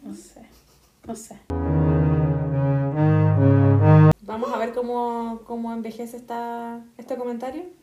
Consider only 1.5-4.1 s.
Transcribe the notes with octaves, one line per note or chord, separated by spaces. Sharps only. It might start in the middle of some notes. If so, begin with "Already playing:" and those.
Already playing: E2 C#3
D#3
C#3
G#2 D#3
C#3
D#3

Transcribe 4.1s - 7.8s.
Vamos a ver cómo, cómo envejece esta, este comentario